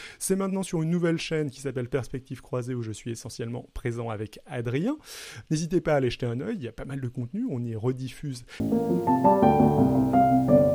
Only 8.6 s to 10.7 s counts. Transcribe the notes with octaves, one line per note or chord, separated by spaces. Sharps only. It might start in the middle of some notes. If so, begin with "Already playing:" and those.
Already playing: A1
A#3
F3
C3 A5
G3 A5
D2 G5
D2
C2
C2
C2 F5
C3
G1 D5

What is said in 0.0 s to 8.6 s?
C'est maintenant sur une nouvelle chaîne qui s'appelle Perspective Croisée où je suis essentiellement présent avec Adrien. N'hésitez pas à aller jeter un œil, pas mal de contenu, on y rediffuse